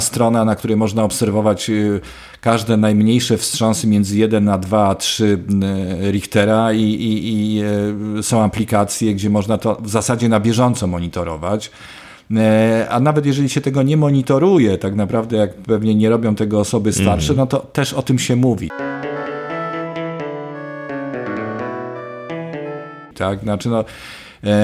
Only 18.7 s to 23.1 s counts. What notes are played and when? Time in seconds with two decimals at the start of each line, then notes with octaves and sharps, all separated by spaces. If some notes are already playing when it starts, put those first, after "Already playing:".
Already playing: C#4 B4
18.79 C#3 B3
19.03 D3
19.15 A4
19.26 D3
19.50 E3 E5
19.73 E3
19.85 E4
19.96 E3
20.19 D3 D4
20.54 C#5
20.89 C#3 D4
21.14 B2
21.25 G#2 F#4
21.37 A2
21.59 B2 E4
21.95 D5
22.29 E3 G#5
22.53 D3
22.65 A4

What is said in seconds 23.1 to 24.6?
tak? Znaczy no, E,